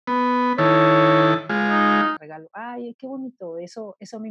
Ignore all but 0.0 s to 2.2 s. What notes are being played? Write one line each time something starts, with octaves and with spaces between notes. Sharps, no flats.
B3
D#3 E4 A4 C#5
G#3 F4
D#4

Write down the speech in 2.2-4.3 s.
regalo. Ay, qué bonito, eso, eso a mí